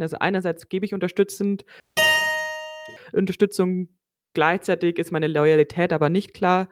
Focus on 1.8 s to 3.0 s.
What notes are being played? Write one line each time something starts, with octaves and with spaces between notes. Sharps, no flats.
D#5 A#5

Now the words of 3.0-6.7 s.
Unterstützung Gleichzeitig ist meine Loyalität aber nicht klar.